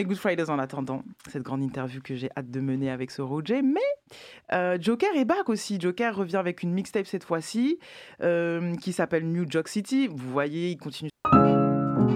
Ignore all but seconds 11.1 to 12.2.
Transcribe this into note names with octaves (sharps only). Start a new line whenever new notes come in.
D#6
C#3 E3 G#3 C#4 E6
B2 G#3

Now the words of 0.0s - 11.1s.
mes Good Fridays en attendant cette grande interview que j'ai hâte de mener avec ce Roger. Mais euh, Joker est back aussi. Joker revient avec une mixtape cette fois-ci euh, qui s'appelle New Jock City. Vous voyez, il continue